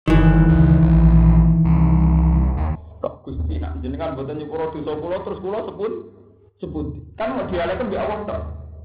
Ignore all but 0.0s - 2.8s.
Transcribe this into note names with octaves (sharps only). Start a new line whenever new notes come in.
G1 D#3 E3
C#2
A#1
C2
D#2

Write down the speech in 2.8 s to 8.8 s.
tok Gusti nak jenengan boten nyepuro dosa kula terus kula sepun sepun. Kan mau dialek mbek Allah tok.